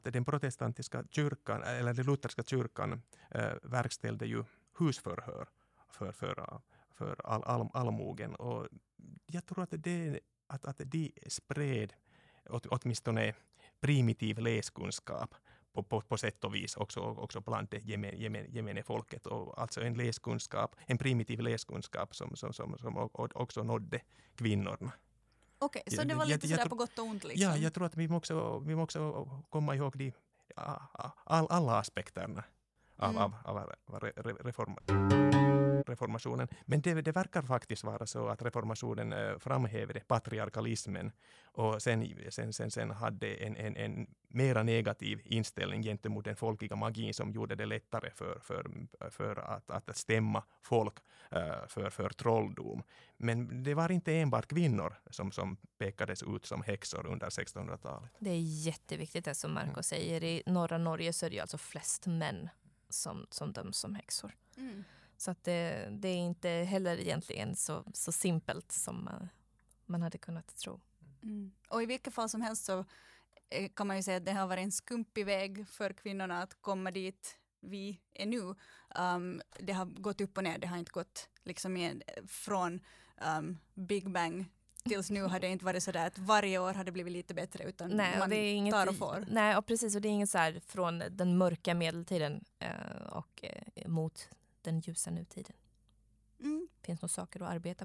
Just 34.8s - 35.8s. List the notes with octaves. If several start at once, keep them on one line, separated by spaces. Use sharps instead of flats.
G2
C#3
C#3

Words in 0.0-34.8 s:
den protestantiska kyrkan, eller den lutherska kyrkan, äh, verkställde ju husförhör för, för, för all, all, allmogen. Och jag tror att, det, att, att de spred åtminstone primitiv läskunskap på, på, på sätt och vis också, också bland det gemene, gemene, gemene folket. Och alltså en läskunskap, en primitiv läskunskap som, som, som, som också nådde kvinnorna. Okej, okay, så det var lite jag, sådär på gott och ont? Liksom. Ja, jag tror att vi måste, vi måste komma ihåg de, all, alla aspekterna av, mm. av, av reform,